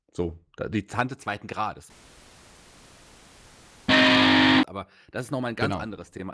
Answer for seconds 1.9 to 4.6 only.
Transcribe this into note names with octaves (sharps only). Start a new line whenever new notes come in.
C4 D#4